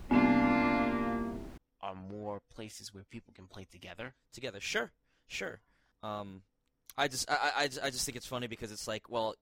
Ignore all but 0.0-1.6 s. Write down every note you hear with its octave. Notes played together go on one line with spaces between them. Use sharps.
C2 A#3 B3 D4 F4